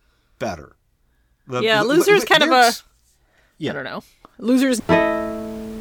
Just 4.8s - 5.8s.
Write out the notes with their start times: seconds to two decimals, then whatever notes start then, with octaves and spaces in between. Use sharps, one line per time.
4.89 A3 E4 A4 D#5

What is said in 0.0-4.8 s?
better. The- Yeah, the- Loser's the kind of a- Yeah. I don't know. Loser's